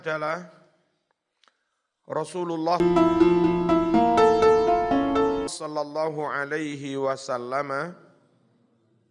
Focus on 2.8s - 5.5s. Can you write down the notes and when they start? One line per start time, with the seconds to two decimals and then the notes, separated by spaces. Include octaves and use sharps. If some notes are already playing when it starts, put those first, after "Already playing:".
Already playing: F3 E4
2.96 E4
3.20 F3
3.44 F3
3.69 E4
3.94 A#3
4.17 A4
4.42 A4
4.67 F4
4.91 C#4
5.15 A4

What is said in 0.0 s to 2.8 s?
adalah Rasulullah